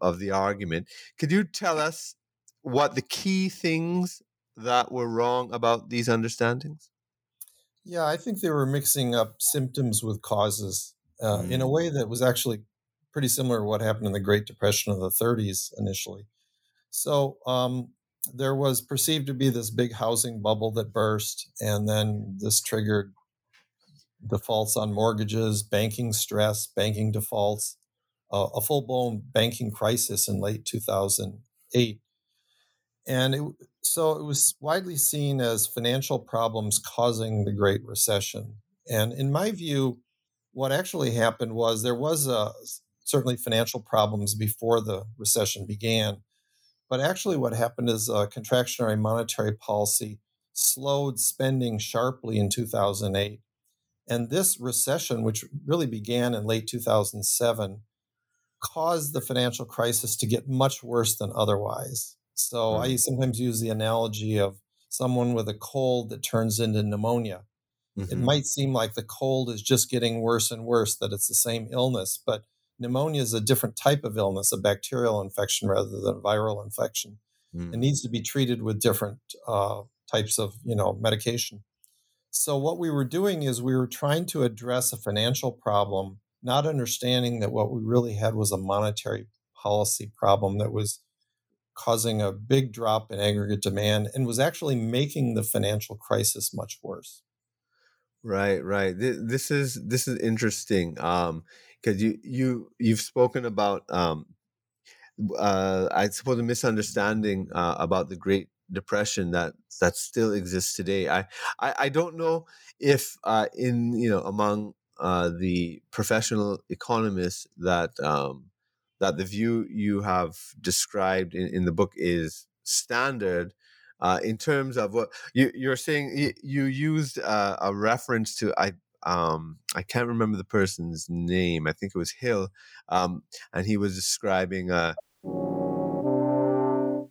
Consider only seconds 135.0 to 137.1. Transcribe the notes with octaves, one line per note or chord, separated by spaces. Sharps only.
A#1 D#3 F#3 C#4
C3 D4